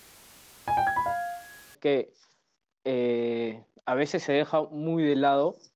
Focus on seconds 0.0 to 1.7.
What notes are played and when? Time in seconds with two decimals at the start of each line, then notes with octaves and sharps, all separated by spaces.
0.68 G#5
0.77 G5
0.87 G#6
0.96 B5
1.06 F5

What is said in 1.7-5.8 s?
que eh, a veces se deja muy de lado